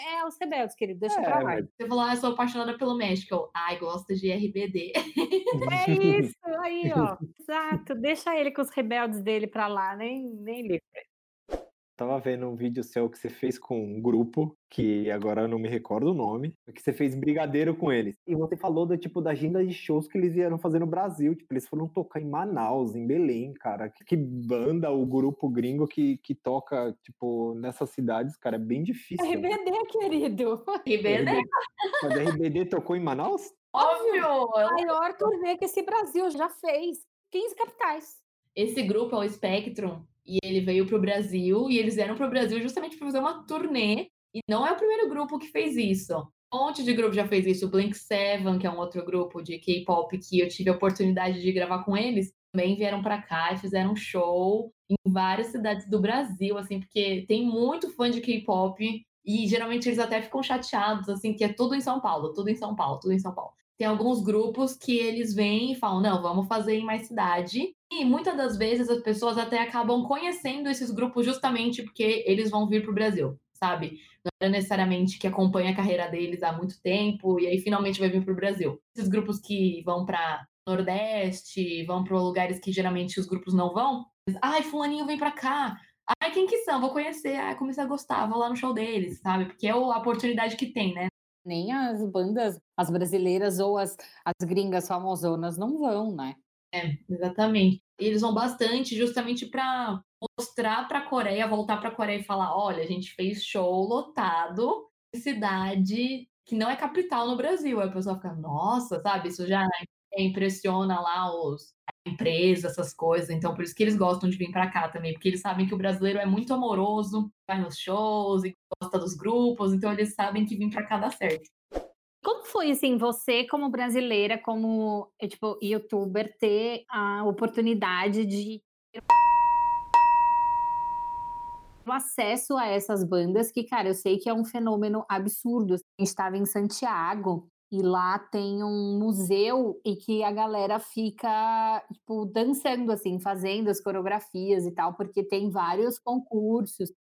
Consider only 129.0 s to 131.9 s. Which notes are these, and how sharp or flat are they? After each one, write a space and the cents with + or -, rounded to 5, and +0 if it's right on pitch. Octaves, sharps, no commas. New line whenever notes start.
A#5 +40
A#5 +40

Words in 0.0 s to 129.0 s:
É, os rebeldes, querido. Deixa é, pra lá. Você falou, ah, eu sou apaixonada pelo México. Ai, gosto de RBD. É isso, aí, ó. Exato. Deixa ele com os rebeldes dele pra lá. Nem, nem liga. Tava vendo um vídeo seu que você fez com um grupo, que agora eu não me recordo o nome, que você fez brigadeiro com eles. E você falou do tipo da agenda de shows que eles vieram fazer no Brasil. Tipo, eles foram tocar em Manaus, em Belém, cara. Que, que banda o grupo gringo que, que toca, tipo, nessas cidades, cara, é bem difícil. RBD, né? querido. RBD? Mas a RBD tocou em Manaus? Óbvio! O maior turnê que esse Brasil já fez. 15 capitais. Esse grupo é o Spectrum, e ele veio para o Brasil, e eles vieram para o Brasil justamente para fazer uma turnê, e não é o primeiro grupo que fez isso. Um monte de grupo já fez isso. O Blink Seven, que é um outro grupo de K-pop que eu tive a oportunidade de gravar com eles, também vieram para cá e fizeram show em várias cidades do Brasil, assim, porque tem muito fã de K-pop e geralmente eles até ficam chateados, assim, que é tudo em São Paulo, tudo em São Paulo, tudo em São Paulo. Tem alguns grupos que eles vêm e falam, não, vamos fazer em mais cidade. E muitas das vezes as pessoas até acabam conhecendo esses grupos justamente porque eles vão vir para o Brasil, sabe? Não é necessariamente que acompanha a carreira deles há muito tempo e aí finalmente vai vir para o Brasil. Esses grupos que vão para Nordeste, vão para lugares que geralmente os grupos não vão. Ai, fulaninho vem para cá. Ai, quem que são? Vou conhecer. Ai, comecei a gostar, vou lá no show deles, sabe? Porque é a oportunidade que tem, né? Nem as bandas, as brasileiras ou as, as gringas famosonas não vão, né? É, exatamente. Eles vão bastante justamente para mostrar para a Coreia, voltar para a Coreia e falar: olha, a gente fez show lotado em cidade que não é capital no Brasil. Aí o pessoal fica, nossa, sabe? Isso já impressiona lá os empresas, essas coisas. Então, por isso que eles gostam de vir para cá também, porque eles sabem que o brasileiro é muito amoroso, vai nos shows e gosta dos grupos, então eles sabem que vir para cá dá certo. Como foi, assim, você como brasileira, como, eh, tipo, youtuber, ter a oportunidade de ter